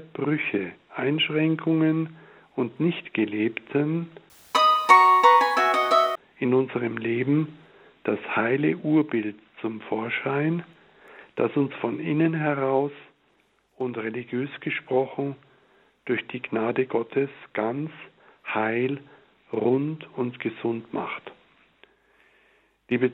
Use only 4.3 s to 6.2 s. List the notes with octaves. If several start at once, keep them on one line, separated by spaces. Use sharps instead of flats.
D#5 B5 D#6
F#4 A#5 C#6
B4 A#5 C#6
G#5 B5
F#4 E5 G#5
D#5 F#5
D#5 E5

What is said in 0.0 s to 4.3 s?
Brüche, Einschränkungen und Nichtgelebten